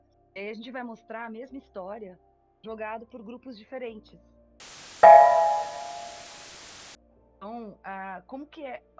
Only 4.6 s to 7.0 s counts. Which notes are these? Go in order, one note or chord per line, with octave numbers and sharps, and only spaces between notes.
D5 E5 F5 G#5 B5